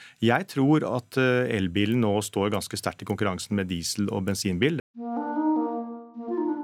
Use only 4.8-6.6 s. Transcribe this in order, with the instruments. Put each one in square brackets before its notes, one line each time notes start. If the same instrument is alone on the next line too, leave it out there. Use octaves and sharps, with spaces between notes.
[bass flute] A#3
D4
D#4
A#3
A#3
F4
D#4
D4